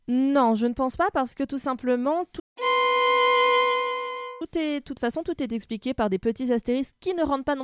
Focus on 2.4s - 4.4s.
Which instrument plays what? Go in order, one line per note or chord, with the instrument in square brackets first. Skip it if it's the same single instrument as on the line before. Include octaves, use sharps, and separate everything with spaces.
[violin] B4 C6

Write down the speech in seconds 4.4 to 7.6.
est, toute façon, tout est expliqué par des petits astérisques qui ne rendent pas non